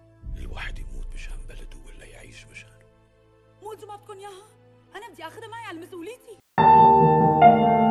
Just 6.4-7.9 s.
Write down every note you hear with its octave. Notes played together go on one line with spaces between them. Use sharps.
D#2 A5
D#2
D#3
D#3
A3 F5
A3